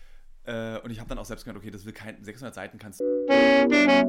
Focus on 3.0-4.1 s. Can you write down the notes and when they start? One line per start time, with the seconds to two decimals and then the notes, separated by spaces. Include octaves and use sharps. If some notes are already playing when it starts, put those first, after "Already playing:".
Already playing: D4 F#4 B4
3.30 B3 C#4 E4 G4 A#4
3.72 G3 B3 D4 F#4 C#5 E5
3.88 C#4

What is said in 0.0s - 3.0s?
Äh, und ich habe dann auch selbst gedacht, okay, das will kein 600 Seiten kannst